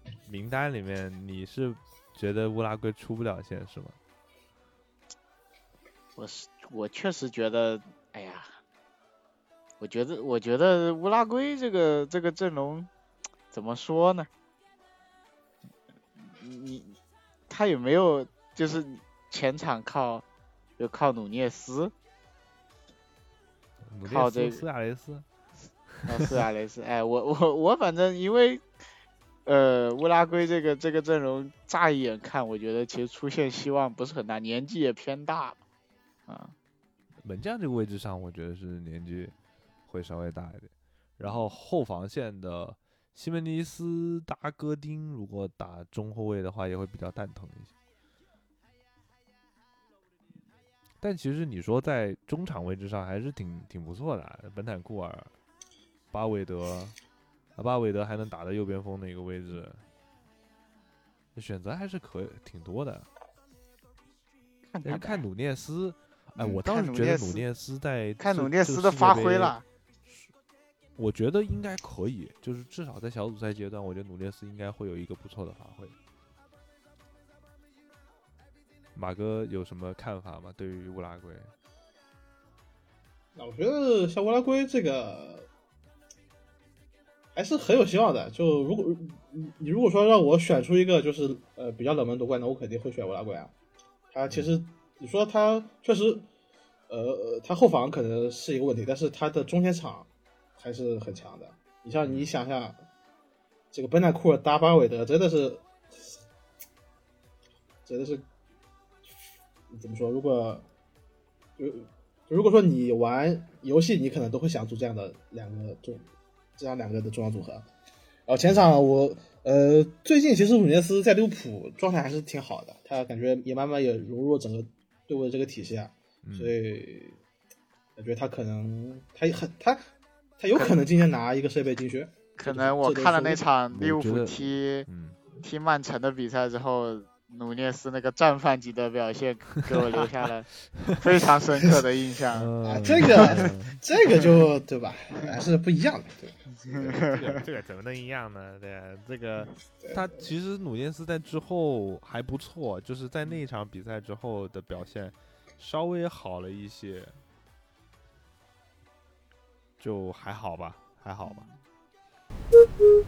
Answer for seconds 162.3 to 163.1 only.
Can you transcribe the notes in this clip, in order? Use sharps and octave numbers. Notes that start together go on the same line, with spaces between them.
A#4
G#4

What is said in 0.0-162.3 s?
名单里面，你是觉得乌拉圭出不了线是吗？我是我确实觉得，哎呀，我觉得我觉得乌拉圭这个这个阵容怎么说呢？你你他有没有就是前场靠就靠努涅斯，努靠这个涅斯、苏亚雷斯，啊斯亚雷斯？哎，我我我反正因为呃乌拉圭这个这个阵容乍一眼看，我觉得其实出现希望不是很大，年纪也偏大啊。门将这个位置上，我觉得是年纪会稍微大一点。然后后防线的西门尼斯、达戈丁，如果打中后卫的话，也会比较蛋疼一些。但其实你说在中场位置上还是挺挺不错的啊，本坦库尔、巴韦德，啊，巴韦德还能打到右边锋的一个位置，选择还是可挺多的。看看努涅斯，哎，嗯我倒看是觉得努努涅斯在看努涅斯的发挥了，我觉得应该可以，就是至少在小组赛阶段，我觉得努涅斯应该会有一个不错的发挥。马哥有什么看法吗？对于乌拉圭？那我觉得像乌拉圭这个还是很有希望的。就如果你你如果说让我选出一个就是呃比较冷门夺冠的，我肯定会选乌拉圭啊。他其实你说他确实，呃，他后防可能是一个问题，但是他的中前场还是很强的。你像你想想，这个本纳库尔搭巴韦德真的是，真的是怎么说？如果就如果说你玩游戏，你可能都会想组这样的两个中这样两个的中场组合。然后前场我呃最近其实努涅斯在利物浦状态还是挺好的，他感觉也慢慢也融入整个队伍的这个体系啊，所以我觉得他可能他很他他有可能今天拿一个世界杯金靴。可能我看了那场利物浦踢嗯，踢曼城的比赛之后，努涅斯那个战犯级的表现给我留下了非常深刻的印象。啊，嗯这个这个就对吧，还是不一样的，对。这个这个怎么能一样呢？对啊，这个他其实努涅斯在之后还不错，就是在那一场比赛之后的表现稍微好了一些，就还好吧，还好吧。